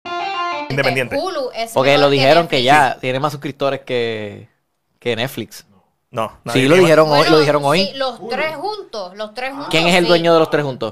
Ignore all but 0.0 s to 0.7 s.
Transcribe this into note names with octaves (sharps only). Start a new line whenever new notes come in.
F4
G4
F4
D4